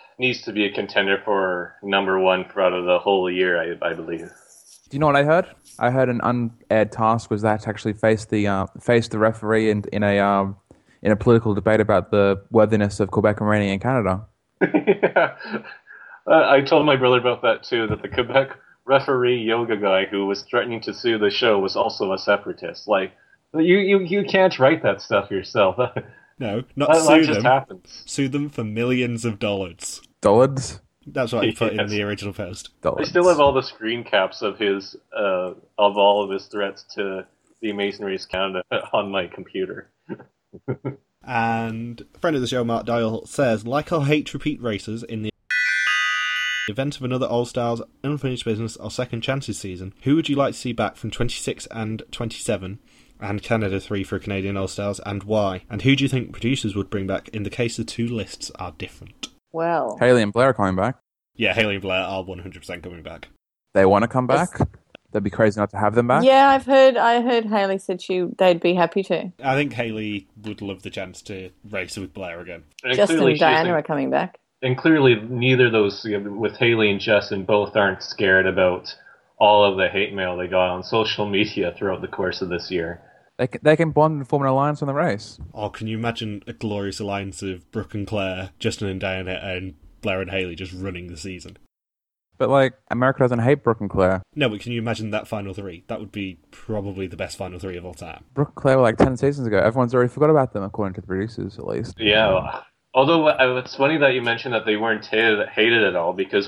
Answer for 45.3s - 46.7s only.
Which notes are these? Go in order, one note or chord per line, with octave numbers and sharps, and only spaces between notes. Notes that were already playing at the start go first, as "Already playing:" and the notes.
F#6 G6 A6 B6 D#7
G6 A6 C7 D7
D#6 G#6 D#7 F7 F#7
F#7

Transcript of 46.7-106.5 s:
event of another All Stars, Unfinished Business, or Second Chances season, who would you like to see back from 26 and 27, and Canada 3 for Canadian All Stars, and why? And who do you think producers would bring back in the case the two lists are different? Well, Haley and Blair are coming back. Yeah, Haley and Blair are 100% coming back. They want to come back. They'd be crazy not to have them back. yeah, I've heard. I heard Haley said she they'd be happy to. I think Haley would love the chance to race with Blair again. And Justin clearly and Diana are coming back. and clearly neither of those with Haley and Justin both aren't scared about all of the hate mail they got on social media throughout the course of this year. They can, they can bond and form an alliance on the race. Or can you imagine a glorious alliance of Brooke and Claire, Justin and Diana, and Blair and Haley just running the season? But like America doesn't hate Brooke and Claire. No, but can you imagine that final three? That would be probably the best final three of all time. Brooke and Claire were like ten seasons ago. Everyone's already forgot about them, according to the producers, at least. Yeah. Although uh, it's funny that you mentioned that they weren't hated, hated at all because